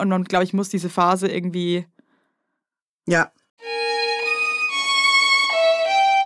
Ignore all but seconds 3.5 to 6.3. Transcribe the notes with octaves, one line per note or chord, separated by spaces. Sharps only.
A#4 G#5
D#6 D#7
C#6
E5
G5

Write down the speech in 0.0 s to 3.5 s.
Und man, glaube ich, muss diese Phase irgendwie Ja,